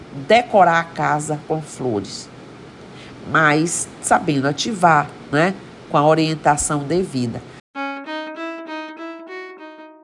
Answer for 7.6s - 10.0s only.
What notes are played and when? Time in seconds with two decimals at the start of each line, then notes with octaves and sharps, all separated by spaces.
7.75 C#4
8.06 D#4
8.37 E4
8.67 D#4
8.98 E4
9.28 F#4
9.59 D#4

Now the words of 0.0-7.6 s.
decorar a casa com flores, mas sabendo ativar, né, com a orientação devida.